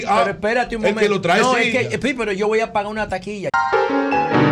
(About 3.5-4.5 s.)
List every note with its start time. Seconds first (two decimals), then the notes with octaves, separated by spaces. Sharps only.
3.54 G5 A#5 C6 F6
3.72 G4 A4 A#4 C5 G#5
3.89 C#4
4.11 D#2 B4 G#5 E7
4.31 B2 D3 G3 D#4 A#4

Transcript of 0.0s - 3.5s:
Ah, pero espérate un el que momento. lo trae no, sí. es que, sí, pero yo voy a pagar una taquilla.